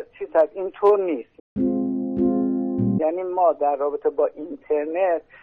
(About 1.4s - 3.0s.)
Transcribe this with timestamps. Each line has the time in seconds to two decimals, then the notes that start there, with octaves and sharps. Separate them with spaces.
1.56 G#3 C4 F4
2.17 G#3 C4 F4
2.78 A#2 G3 A#3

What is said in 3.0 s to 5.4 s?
یعنی ما در رابطه با اینترنت